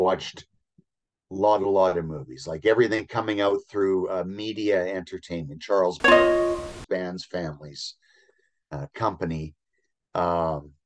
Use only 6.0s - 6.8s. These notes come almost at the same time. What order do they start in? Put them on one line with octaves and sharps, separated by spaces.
C#5 F4 D#5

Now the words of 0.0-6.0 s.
watched a lot, a lot of movies, like everything coming out through uh, media entertainment, Charles